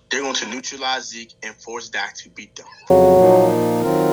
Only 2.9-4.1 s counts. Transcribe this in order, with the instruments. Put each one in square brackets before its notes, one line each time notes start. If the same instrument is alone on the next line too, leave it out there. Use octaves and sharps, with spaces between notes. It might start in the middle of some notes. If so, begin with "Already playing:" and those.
Already playing: [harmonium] F2 C#3 [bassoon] F#3
[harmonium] A#2 F3 A#3 D#4
D#3 F#3 C4 F4 A#4